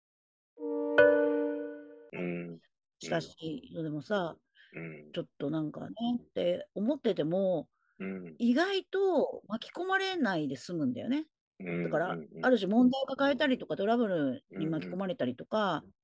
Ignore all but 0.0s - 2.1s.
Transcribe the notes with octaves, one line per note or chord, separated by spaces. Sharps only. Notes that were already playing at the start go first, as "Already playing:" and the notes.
D4 A#4
B4 D5 F#6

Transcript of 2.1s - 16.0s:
うん、親しい人でもさ、うん、ちょっとなんかねって思ってても、うん、意外と巻き込まれないで済むんだよね。うん。だからうん、ある種問題を抱えたりとか、トラブルに巻き込まれたりとか、